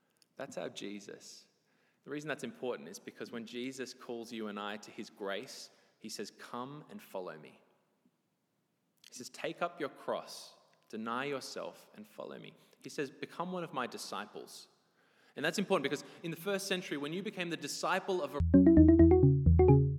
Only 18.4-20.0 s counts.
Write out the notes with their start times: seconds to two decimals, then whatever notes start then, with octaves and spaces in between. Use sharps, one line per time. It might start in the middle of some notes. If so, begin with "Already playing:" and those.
Already playing: E2
18.54 F#3 C#4
18.66 E4
18.77 E2 D#4
18.88 E4
18.99 E2 E4
19.11 F#4
19.23 C#3
19.46 E2
19.59 F#4
19.68 C#3 G#4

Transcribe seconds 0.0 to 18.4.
That's our Jesus. The reason that's important is because when Jesus calls you and I to his grace, he says, Come and follow me. He says, Take up your cross, deny yourself, and follow me. He says, Become one of my disciples. And that's important because in the first century, when you became the disciple of a